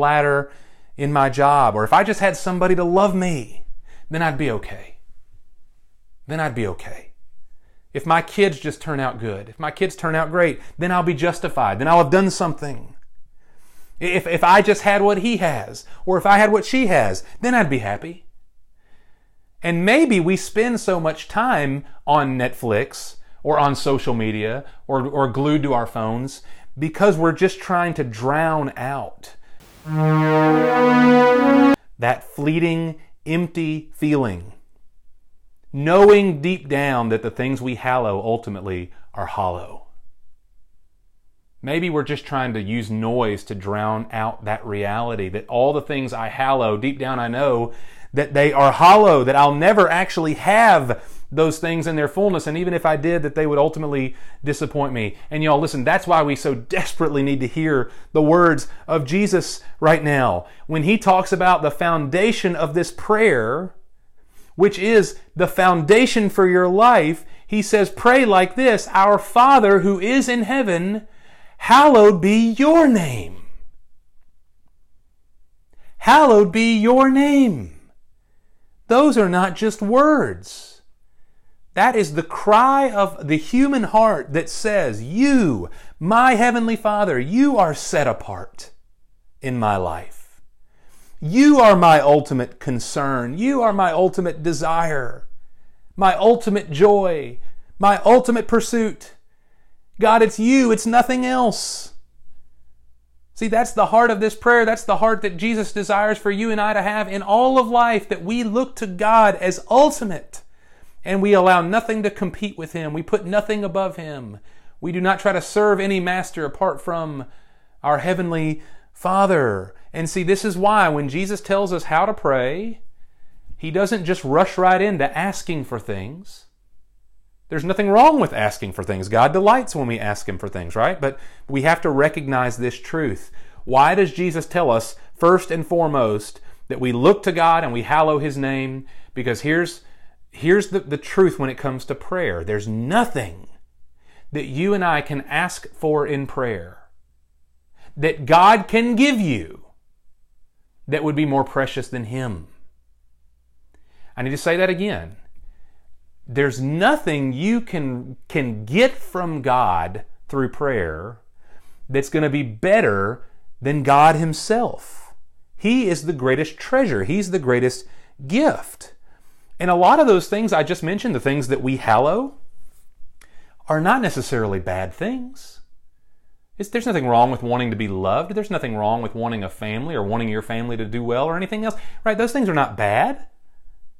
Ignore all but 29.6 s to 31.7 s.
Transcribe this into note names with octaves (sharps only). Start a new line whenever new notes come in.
D#3
B3
C#4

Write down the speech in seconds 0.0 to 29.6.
ladder in my job, or if I just had somebody to love me, then I'd be okay. Then I'd be okay. If my kids just turn out good, if my kids turn out great, then I'll be justified. Then I'll have done something. If, if I just had what he has, or if I had what she has, then I'd be happy. And maybe we spend so much time on Netflix or on social media or, or glued to our phones because we're just trying to drown out